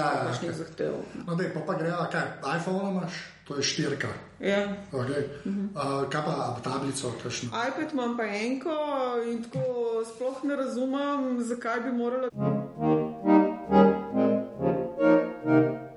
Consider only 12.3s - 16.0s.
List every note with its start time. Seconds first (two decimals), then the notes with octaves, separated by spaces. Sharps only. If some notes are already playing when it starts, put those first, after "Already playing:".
12.33 F2 C#3 G#3
12.77 D#2 D#3 A#3
13.21 G3 A#3 D#4
13.66 D#2 D#3 G3 C#4 G#4
14.10 A#2 G#3 C4
14.55 D#2 C#3 F3
14.98 F3 A#3 D#4 A#4 C#5
15.43 C3 D#3 A#3 D#4 A#4